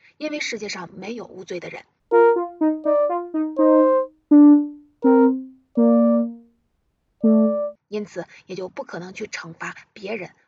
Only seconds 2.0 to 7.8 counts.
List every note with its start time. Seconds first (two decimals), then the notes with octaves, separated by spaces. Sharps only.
2.12 F4 A#4
2.36 F4
2.61 D#4
2.85 D#4 D5
3.09 F4
3.34 D#4
3.58 D#4 C5
4.31 D4
5.04 C4 A#4
5.77 A#3 D5
7.23 A3 D5